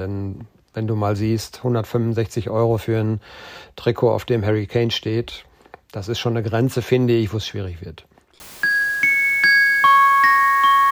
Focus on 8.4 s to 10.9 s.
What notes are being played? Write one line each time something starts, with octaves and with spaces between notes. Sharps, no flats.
G#6
C#7
G#6
C#6
A#6
C#6